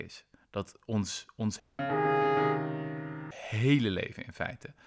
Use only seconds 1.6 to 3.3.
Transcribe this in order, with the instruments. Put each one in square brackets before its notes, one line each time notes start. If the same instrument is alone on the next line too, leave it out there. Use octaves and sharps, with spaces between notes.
[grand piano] C#3
[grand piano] C3 D#3 [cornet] G#4
[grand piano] C#3
C#3
C3 D#3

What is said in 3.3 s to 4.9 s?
hele leven in feite,